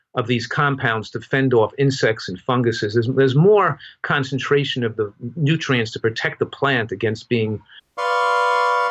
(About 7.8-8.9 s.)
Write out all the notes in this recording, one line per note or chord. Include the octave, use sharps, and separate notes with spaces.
B4 D5 F5 C6 C#6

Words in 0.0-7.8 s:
of these compounds to fend off insects and funguses. There's, there's more concentration of the nutrients to protect the plant against being